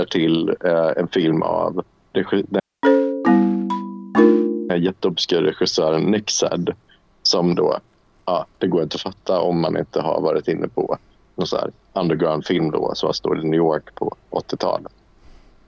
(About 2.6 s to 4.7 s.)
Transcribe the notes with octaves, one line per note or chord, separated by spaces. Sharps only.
C#4 A4 C5
G3 B3 E4
B5
A3 D4 D#4 F4 A#4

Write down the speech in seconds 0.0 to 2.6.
till uh, en film av den